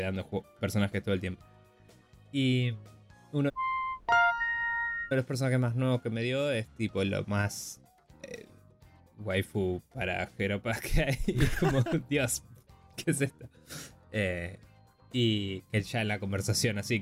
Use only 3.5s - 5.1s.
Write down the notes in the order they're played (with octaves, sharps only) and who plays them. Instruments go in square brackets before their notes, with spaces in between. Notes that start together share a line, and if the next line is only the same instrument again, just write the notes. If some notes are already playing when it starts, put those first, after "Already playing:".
[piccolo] C6
[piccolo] F5 [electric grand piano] A#5 F6
[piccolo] A#6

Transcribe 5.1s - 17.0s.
de los personajes más nuevos que me dio es tipo lo más eh, waifu para Jeropas que hay. como, Dios, ¿qué es esto? Eh, y que ya la conversación así